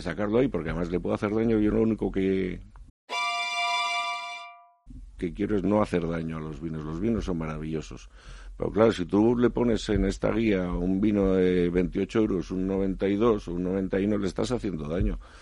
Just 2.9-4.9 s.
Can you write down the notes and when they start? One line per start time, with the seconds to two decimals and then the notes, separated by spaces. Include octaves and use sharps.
3.10 F5 B5 D6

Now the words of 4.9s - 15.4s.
que quiero es no hacer daño a los vinos. Los vinos son maravillosos. Pero claro, si tú le pones en esta guía un vino de 28 euros, un 92 o un 91, le estás haciendo daño.